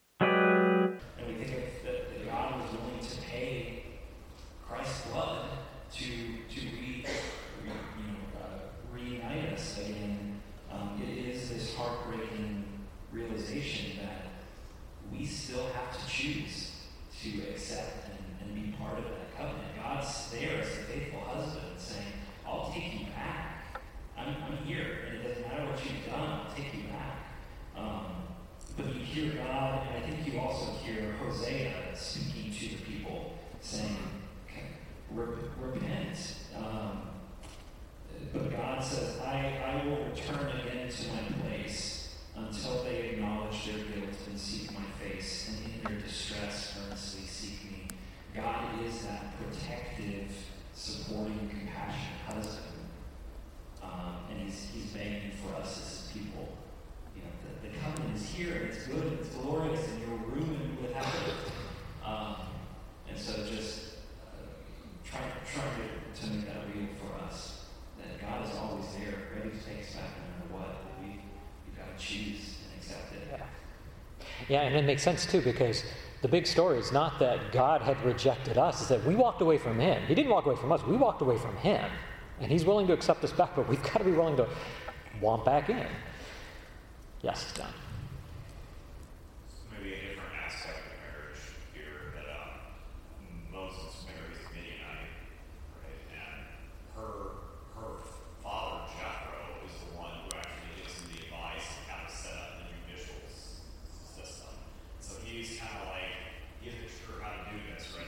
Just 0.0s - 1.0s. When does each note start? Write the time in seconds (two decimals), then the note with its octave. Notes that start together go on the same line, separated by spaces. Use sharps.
0.21 F#3 G#3 G4 B4 D5